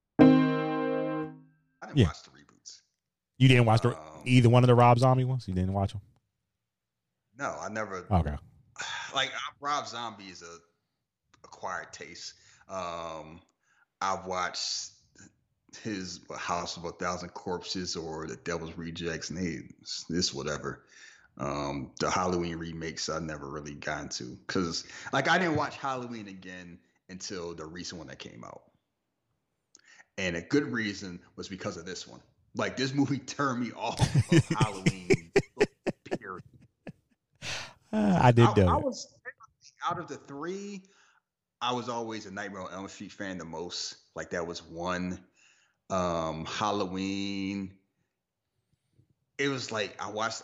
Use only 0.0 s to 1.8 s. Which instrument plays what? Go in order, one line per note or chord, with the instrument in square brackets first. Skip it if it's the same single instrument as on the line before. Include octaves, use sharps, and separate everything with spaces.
[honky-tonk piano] D#3 C4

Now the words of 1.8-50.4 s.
I didn't Yeah. watch the reboots. You didn't watch the, Um, either one of the Rob Zombie ones? You didn't watch them? No, I never. Okay. like Rob Zombie is a acquired taste. Um, I've watched his House of a Thousand Corpses or The Devil's Rejects, and this whatever. Um, the Halloween remakes I never really got into because like I didn't watch Halloween again until the recent one that came out, and a good reason was because of this one. Like this movie turned me off of Halloween. period. Uh, I did I, know I was out of the three, I was always a Nightmare on Elm Street fan the most. Like that was one. Um, Halloween. It was like I watched.